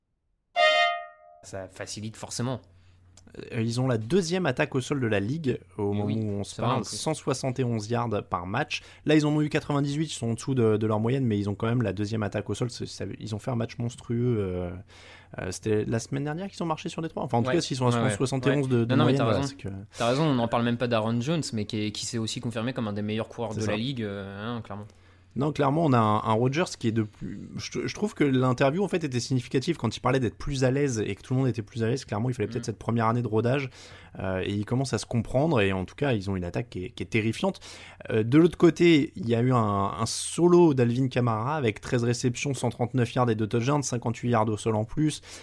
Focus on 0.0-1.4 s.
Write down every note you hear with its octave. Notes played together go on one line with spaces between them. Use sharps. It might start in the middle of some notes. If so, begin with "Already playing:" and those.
D#5 F5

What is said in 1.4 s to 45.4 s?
ça facilite forcément. Euh, ils ont la deuxième attaque au sol de la ligue au moment où on se parle, 171 yards par match. Là, ils en ont eu 98, ils sont en dessous de, leur moyenne, mais ils ont quand même la deuxième attaque au sol. ils ont fait un match monstrueux. Euh, euh, c'était la semaine dernière qu'ils ont marché sur des trois. Enfin, en tout cas, s'ils sont à 171 de, de moyenne, t'as raison. On n'en parle même pas d'Aaron Jones, mais qui, qui s'est aussi confirmé comme un des meilleurs coureurs de la ligue, hein, clairement. Non, clairement, on a un, un Rogers qui est de plus. Je, je trouve que l'interview en fait était significative quand il parlait d'être plus à l'aise et que tout le monde était plus à l'aise. Clairement, il fallait peut-être Mm. cette première année de rodage euh, et il commence à se comprendre et en tout cas, ils ont une attaque qui est, qui est terrifiante. Euh, de l'autre côté, il y a eu un, un solo d'Alvin Kamara avec 13 réceptions, 139 yards et 2 touchdowns, 58 yards au sol en plus.